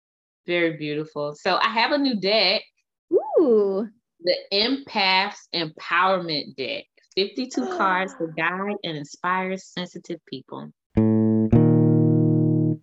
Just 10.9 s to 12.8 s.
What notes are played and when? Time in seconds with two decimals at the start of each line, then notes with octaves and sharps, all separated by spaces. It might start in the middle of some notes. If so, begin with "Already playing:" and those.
10.97 A2
11.52 A#2 D#3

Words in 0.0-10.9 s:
very beautiful. So I have a new deck. Ooh. The Empaths Empowerment Deck. 52 cards to guide and inspire sensitive people.